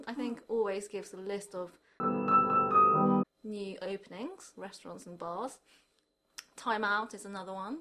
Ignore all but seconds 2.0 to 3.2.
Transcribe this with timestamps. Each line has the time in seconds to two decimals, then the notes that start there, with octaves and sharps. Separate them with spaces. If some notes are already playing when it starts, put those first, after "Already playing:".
Already playing: D#3 G3 B3 E6
2.28 E6
2.50 E6
2.71 D#6
2.93 D#3 G3 B3